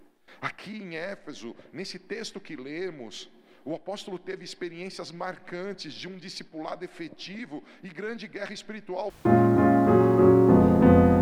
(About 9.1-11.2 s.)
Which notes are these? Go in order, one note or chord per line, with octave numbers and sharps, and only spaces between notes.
A#2 G#3 C#4 F4
A#2 G#3 C#4 F4
A#2 F#3 C#4 G#4
A#2 F#3 C#4 G#4
F1 F2 F3 G#3 B3
F1 F2 F3 G#3 B3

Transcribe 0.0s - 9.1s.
Aqui em Éfeso, nesse texto que lemos, o apóstolo teve experiências marcantes de um discipulado efetivo e grande guerra espiritual.